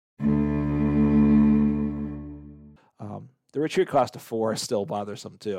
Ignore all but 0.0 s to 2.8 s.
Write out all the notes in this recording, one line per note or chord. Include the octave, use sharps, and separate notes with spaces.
D2 A3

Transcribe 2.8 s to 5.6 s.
Um, the retreat cost of four is still bothersome too.